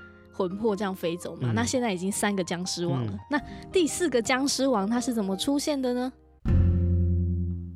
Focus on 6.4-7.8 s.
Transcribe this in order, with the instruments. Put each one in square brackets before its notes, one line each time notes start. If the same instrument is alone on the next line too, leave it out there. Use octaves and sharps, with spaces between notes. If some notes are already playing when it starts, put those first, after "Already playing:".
[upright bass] F2 F#3